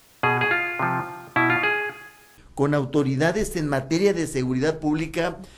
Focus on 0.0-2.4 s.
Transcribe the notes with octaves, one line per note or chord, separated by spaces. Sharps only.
B2 G#4
G#4
F4
C3 F3
B2 E4
F4
G#4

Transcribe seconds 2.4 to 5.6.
con autoridades en materia de seguridad pública